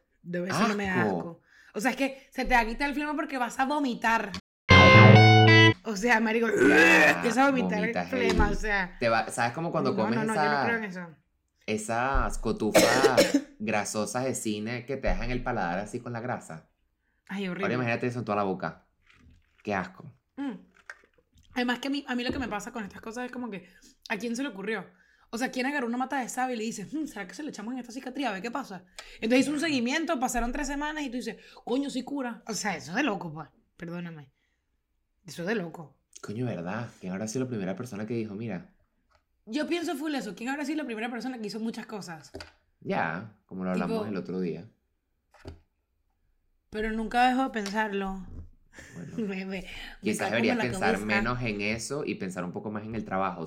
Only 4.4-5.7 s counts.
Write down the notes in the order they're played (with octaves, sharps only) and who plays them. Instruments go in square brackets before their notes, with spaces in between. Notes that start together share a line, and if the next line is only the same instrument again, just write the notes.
[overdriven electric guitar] C2 C5 [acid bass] F#2
[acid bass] A2
[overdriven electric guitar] F#5
E4